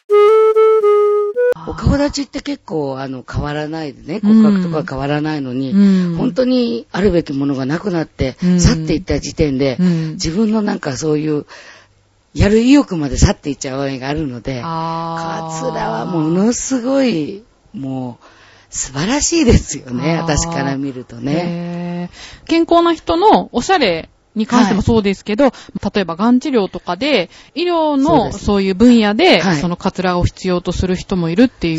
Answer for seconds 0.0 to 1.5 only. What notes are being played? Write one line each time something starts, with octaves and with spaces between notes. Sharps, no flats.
G#4
A4
A4
G#4
B4